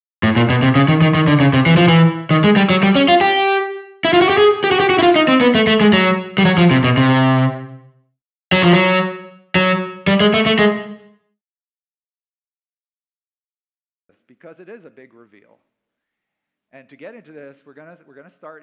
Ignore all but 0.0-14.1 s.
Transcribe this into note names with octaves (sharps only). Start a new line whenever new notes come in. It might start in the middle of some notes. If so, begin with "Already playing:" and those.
A2
A#2
B2
C3
C#3
D#3
D#3
D#3
D3
C#3
C3
E3
F3
E3
D#3
G#3
G3
F#3
G3
C#4
F4
G4
E4
F4
F#4
G4
G#4
G4
F#4
G4
F#4
E4
F4
D#4
C4
B3
A3
A3
G#3
F#3
G3
F#3
F3
C3
B2
C3
F#3
F3
F#3
F#3
G3
G#3
A3
A3
G#3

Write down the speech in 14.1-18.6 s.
us because it is a big reveal. And to get into this, we're going to, we're to start